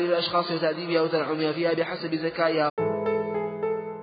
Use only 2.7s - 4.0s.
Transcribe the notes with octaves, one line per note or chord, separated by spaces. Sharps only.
G#2 E3 G#3 A4
A4
G#4
A4